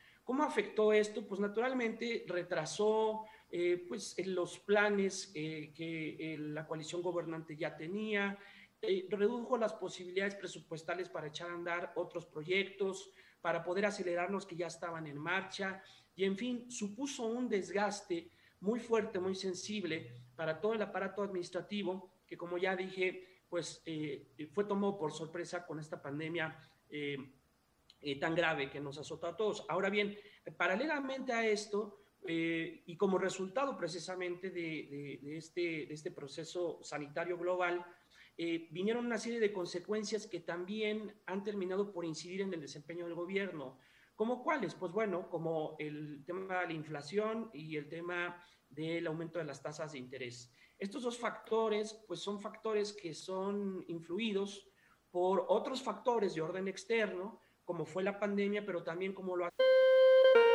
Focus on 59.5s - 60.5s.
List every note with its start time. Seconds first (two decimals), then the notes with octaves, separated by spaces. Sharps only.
59.60 C5
60.24 C5
60.35 A#4